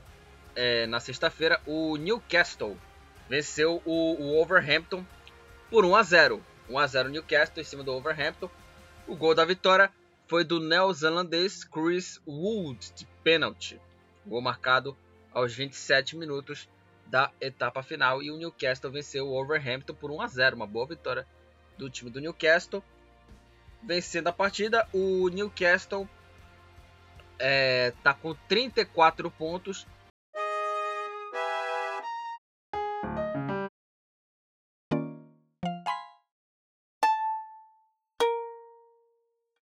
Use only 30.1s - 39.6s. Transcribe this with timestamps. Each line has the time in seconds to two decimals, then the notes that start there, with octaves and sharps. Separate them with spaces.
30.35 G#4 D#5 D#6
31.33 G4 B4 E5 G#5
32.03 A#5
32.73 G#4
33.03 D1
33.17 D#5
33.34 C#3
33.49 G3
34.91 D#3 A#3 C#4 F4 D5
35.63 F3 F5
35.86 F5 G#5 B5 C6 B6
37.03 A5
38.20 A#4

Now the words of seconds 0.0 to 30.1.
é, na sexta-feira, o Newcastle venceu o, o Overhampton por 1 a 0. 1 a 0 Newcastle em cima do Overhampton. O gol da vitória foi do neozelandês Chris Wood de pênalti. Gol marcado aos 27 minutos da etapa final e o Newcastle venceu o Overhampton por 1 a 0, uma boa vitória do time do Newcastle. Vencendo a partida, o Newcastle é, tá com 34 pontos,